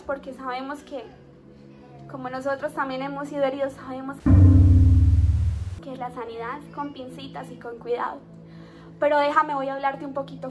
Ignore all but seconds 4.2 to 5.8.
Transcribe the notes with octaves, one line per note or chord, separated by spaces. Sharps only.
D1 F#2 C4 D4